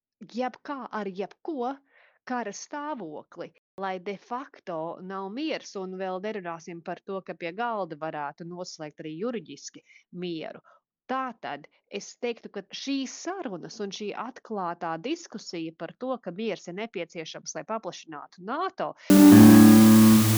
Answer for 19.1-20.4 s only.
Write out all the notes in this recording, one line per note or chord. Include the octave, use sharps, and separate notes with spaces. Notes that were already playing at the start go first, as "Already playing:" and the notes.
Already playing: G3 D4
A2